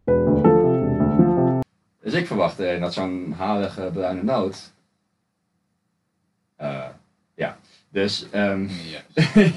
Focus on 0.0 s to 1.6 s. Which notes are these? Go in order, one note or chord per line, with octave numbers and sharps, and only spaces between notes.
E1 B4
D2
F3 A4
C3
E1
D2
F3
C3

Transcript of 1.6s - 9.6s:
Dus ik verwachtte eh, dat zo'n harige bruine noot. Eh, ja, dus ehm, Juist.